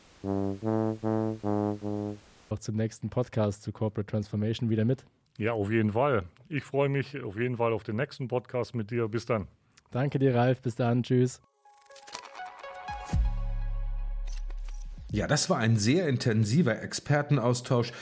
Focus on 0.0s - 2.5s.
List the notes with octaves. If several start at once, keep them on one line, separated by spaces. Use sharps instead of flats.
G2
A2
A2
G#2
G#2